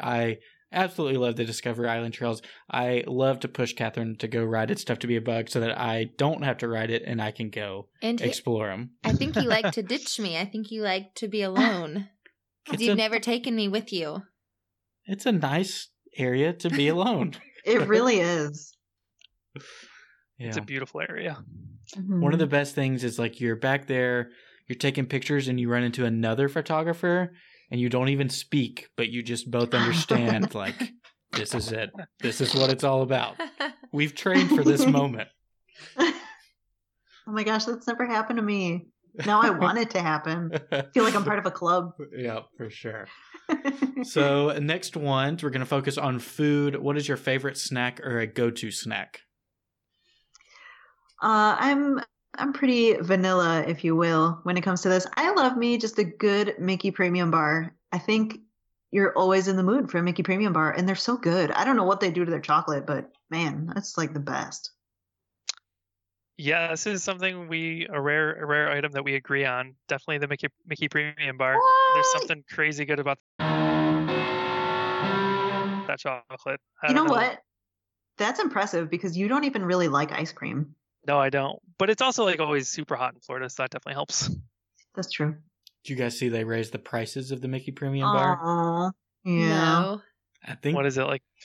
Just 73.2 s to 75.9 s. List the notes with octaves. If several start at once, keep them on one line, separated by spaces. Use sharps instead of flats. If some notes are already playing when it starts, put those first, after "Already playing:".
D#2 D#3
C4 F#4
C2 G3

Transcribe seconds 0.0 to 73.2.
I absolutely love the Discovery Island trails. I love to push Catherine to go ride It's Tough to be a Bug, so that I don't have to ride it and I can go and he- explore them. I think you like to ditch me. I think you like to be alone. Because you've a- never taken me with you. It's a nice area to be alone. it really is. yeah. It's a beautiful area. One of Mm-hmm. the best things is like you're back there, you're taking pictures, and you run into another photographer, and you don't even speak, but you just both understand like this is it. This is what it's all about. We've trained for this moment. oh my gosh, that's never happened to me. Now I want it to happen. I feel like I'm part of a club. yeah, for sure. So next one, we're gonna focus on food. What is your favorite snack or a go-to snack? Uh, I'm I'm pretty vanilla, if you will, when it comes to this. I love me just a good Mickey Premium bar. I think you're always in the mood for a Mickey Premium bar, and they're so good. I don't know what they do to their chocolate, but man, that's like the best. Yeah, this is something we a rare a rare item that we agree on. Definitely the Mickey Mickey Premium Bar. There's something crazy good about